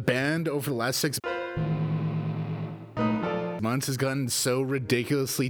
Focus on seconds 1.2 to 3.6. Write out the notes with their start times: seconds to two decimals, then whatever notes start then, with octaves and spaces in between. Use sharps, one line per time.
1.24 F4 B4 C5
1.57 A2 D#3 E3
2.97 A#2 A3 D#4 B4 D#6
3.22 F3 F4 A4 D5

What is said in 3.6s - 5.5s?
months has gotten so ridiculously